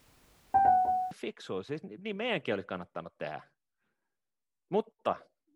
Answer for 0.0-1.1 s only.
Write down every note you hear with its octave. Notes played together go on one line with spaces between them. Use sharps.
G5
F#5
F#5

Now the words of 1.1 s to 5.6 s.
fiksu, siis niin meidänkin olisi kannattanut tehdä. Mutta